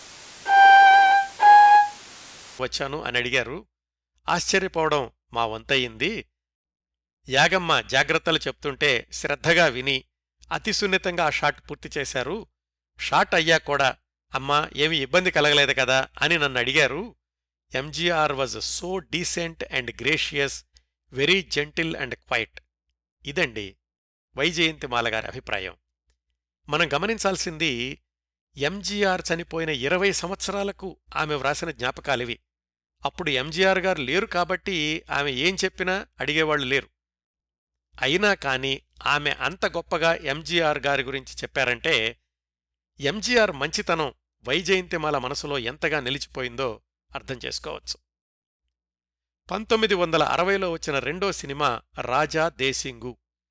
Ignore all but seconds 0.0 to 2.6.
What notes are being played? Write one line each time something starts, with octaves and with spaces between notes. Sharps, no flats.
G5
G#5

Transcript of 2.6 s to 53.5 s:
వచ్చాను అని అడిగారు. ఆశ్చర్యపోవడం మా వంతయింది. యాగమ్మ జాగ్రత్తలు చెప్తుంటే శ్రద్ధగా విని అతి సున్నితంగా ఆ షాట్ పూర్తి చేశారు. షాట్ అయ్యా కూడా అమ్మా ఏమీ ఇబ్బంది కలగలేదు కదా అని నన్ను అడిగారు. MGR was so decent and gracious very gentle and quiet ఇదండి వైజయంతిమాల గారి అభిప్రాయం. మనం గమనించాల్సింది ఎంజీఆర్ చనిపోయిన ఇరవై సంవత్సరాలకు ఆమె వ్రాసిన జ్ఞాపకాలివి. అప్పుడు ఎంజీఆర్ గారు లేరు కాబట్టి ఆమె ఏం చెప్పినా అడిగేవాళ్ళు లేరు. అయినా కాని ఆమె అంత గొప్పగా ఎంజీఆర్ గారి గురించి చెప్పారంటే ఎంజీఆర్ మంచితనం వైజయంతిమాల మనసులో ఎంతగా నిలిచిపోయిందో అర్థం చేసుకోవచ్చు. పంతొమ్మిది వందల అరవైలో వచ్చిన రెండో సినిమా రాజా దేశింగు.